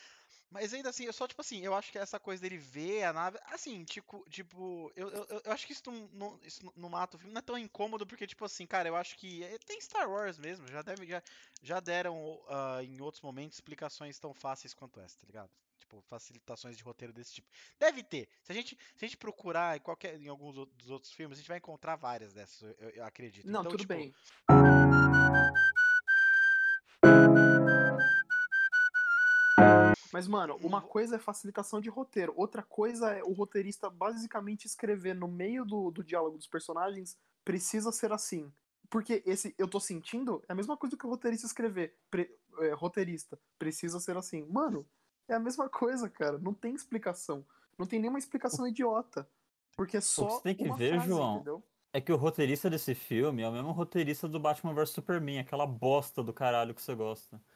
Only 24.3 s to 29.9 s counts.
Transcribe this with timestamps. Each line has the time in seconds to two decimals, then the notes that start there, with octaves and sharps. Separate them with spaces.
24.48 E2 C#3 F#3 E6
24.64 G6
24.69 F#6
24.91 F6
25.13 F#6
25.34 G6
25.55 G6
25.76 F#6
26.08 G6
27.03 C#3 E3 G#3 C4 E4 F#6
27.35 F#6
27.67 G6
27.98 G6
28.30 F#6
28.52 G6
28.72 F#6
28.95 F#6
29.07 F6
29.18 F#6
29.58 G#2 F3 G#3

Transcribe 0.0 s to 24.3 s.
Mas ainda assim, eu só, tipo assim, eu acho que essa coisa dele ver a nave. Assim, tipo, tipo, eu, eu, eu- acho que isso não, isso não- mata o filme, não é tão incômodo, porque, tipo assim, cara, eu acho que. é- Tem Star Wars mesmo, já, deve, já, já deram ah, em outros momentos explicações tão fáceis quanto essa, tá ligado? Tipo, facilitações de roteiro desse tipo. Deve ter. Se a gente, se a gente procurar em, qualquer, em alguns dos outros filmes, a gente vai encontrar várias dessas, eu, eu- acredito. Não, Então, tudo tipo, bem.